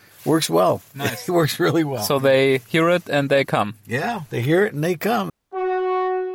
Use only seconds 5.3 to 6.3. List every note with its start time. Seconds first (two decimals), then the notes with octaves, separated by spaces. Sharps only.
5.54 F#4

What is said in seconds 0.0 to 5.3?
works well. Nice. it works really well. So they hear it and they come. Yeah, they hear it and they come.